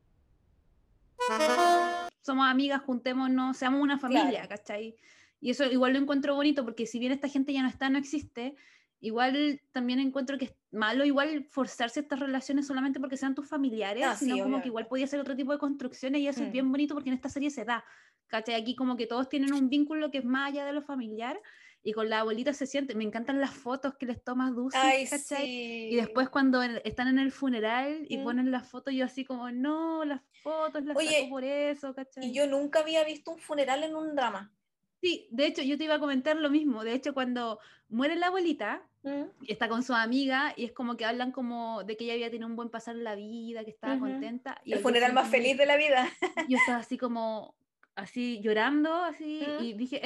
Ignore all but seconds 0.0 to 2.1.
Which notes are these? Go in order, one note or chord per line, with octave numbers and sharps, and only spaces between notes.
B4
A3
D#4
B3
F4